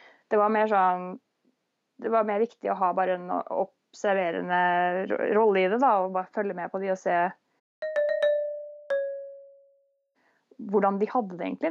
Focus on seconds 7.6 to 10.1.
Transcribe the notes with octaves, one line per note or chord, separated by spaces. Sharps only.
D#5
D5
D#5
D5
C#5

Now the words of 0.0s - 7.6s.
det var mer sånn Det var mer viktig å ha bare en observerende rolle i det. da, og bare Følge med på de og se